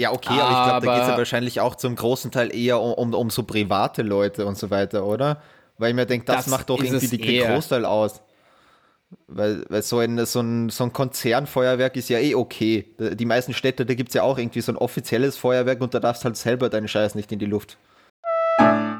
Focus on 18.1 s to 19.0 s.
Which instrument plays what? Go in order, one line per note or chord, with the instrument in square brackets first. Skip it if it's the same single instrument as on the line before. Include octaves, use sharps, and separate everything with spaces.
[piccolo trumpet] E5
[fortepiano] A2 D4 G#5